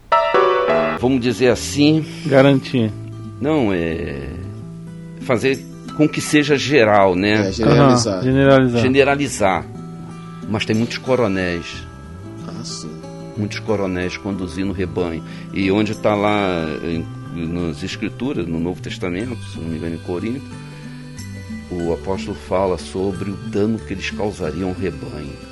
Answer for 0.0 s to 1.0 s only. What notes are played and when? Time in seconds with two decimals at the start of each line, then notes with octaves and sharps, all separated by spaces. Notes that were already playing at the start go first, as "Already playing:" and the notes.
0.12 D5 E5 A#5 E6
0.34 F#4 G4 B4 C#5 D6 E6
0.68 D#2 G#4 E5